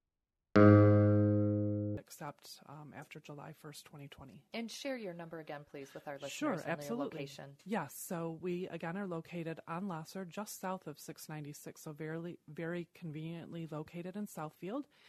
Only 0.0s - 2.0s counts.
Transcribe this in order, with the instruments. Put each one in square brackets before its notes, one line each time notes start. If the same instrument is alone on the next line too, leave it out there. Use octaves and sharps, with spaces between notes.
[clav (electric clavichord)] G#2